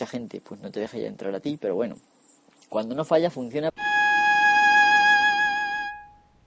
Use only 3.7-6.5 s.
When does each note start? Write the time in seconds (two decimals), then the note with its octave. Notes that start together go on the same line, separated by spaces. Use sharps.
3.82 G#5 G#6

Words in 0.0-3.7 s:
gente, pues no te deja ya entrar a ti, pero bueno, cuando no falla funciona